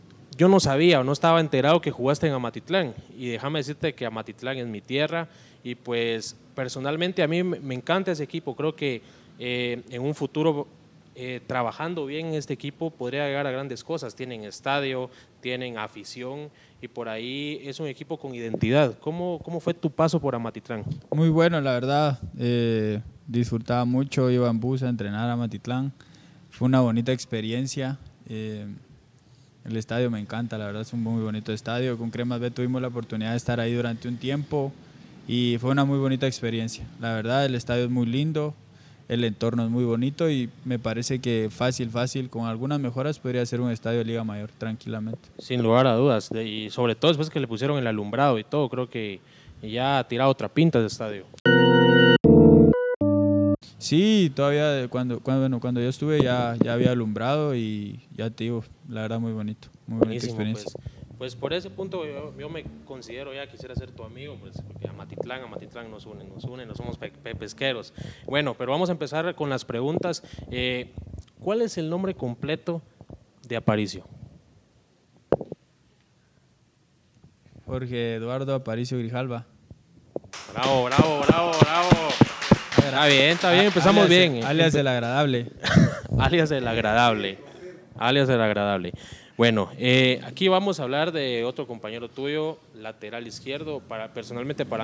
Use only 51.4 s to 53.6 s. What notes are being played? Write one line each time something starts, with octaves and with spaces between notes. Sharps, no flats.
C3 F3 B3 A#4 A#5 F#6
E2 D3 E3 A3 A#3
B4
G#2 D4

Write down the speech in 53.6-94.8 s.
Sí, todavía cuando, cuando, bueno, cuando yo estuve ya, ya había alumbrado y ya te digo, la verdad muy bonito, muy bonita experiencia. Pues pues por ese punto yo, me considero ya quisiera ser tu amigo, pues, porque a Matitlán, a Matitlán nos unen, nos unen, no somos pesqueros. Bueno, pero vamos a empezar con las preguntas. Eh, ¿Cuál es el nombre completo de Aparicio? Jorge Eduardo Aparicio Grijalva. Bravo, bravo, bravo, bravo. Está bien, está bien, empezamos bien. Alias el agradable. alias el agradable. Alias el agradable. Bueno, eh, aquí vamos a hablar de otro compañero tuyo, lateral izquierdo, para, personalmente para